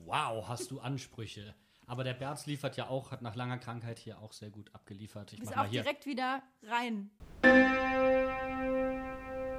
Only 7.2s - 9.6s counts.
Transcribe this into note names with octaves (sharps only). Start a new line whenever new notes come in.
C4 A6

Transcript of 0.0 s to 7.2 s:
Wow, hast du Ansprüche. Aber der Berz liefert ja auch, hat nach langer Krankheit hier auch sehr gut abgeliefert. Ich Ist mach auch mal hier, direkt wieder rein.